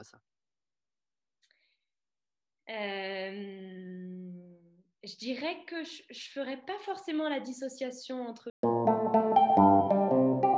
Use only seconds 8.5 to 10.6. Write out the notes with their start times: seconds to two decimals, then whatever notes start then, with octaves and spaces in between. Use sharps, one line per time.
8.63 A#2
8.87 A3
9.14 A3
9.36 G5
9.57 G2
9.90 G3
10.11 C3
10.43 G4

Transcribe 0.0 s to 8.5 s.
ça? Je dirais que je ne ferais pas forcément la dissociation entre